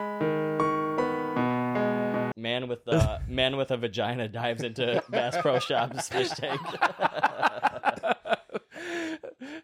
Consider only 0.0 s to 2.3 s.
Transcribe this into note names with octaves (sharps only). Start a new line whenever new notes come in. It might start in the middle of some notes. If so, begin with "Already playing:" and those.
Already playing: G#3 B5
D#3
D#3 C#6
B3 B5
B2
G#3
B2